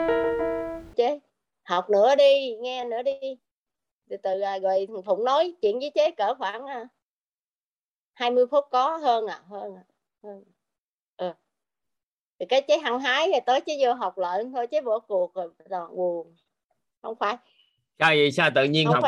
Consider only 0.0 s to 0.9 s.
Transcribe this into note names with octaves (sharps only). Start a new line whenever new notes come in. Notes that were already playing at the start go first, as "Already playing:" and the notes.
Already playing: E4
A#4
A#4
E4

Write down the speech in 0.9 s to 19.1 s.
chế học nữa đi nghe nữa đi. Từ từ à, rồi phụng nói chuyện với chế cỡ khoảng à, 20 phút có hơn à hơn à hơn à. ừ thì cái chế hăng hái rồi tới chế vô học lại thôi chế bỏ cuộc rồi toàn buồn không phải. Sao vậy? Sao tự nhiên không học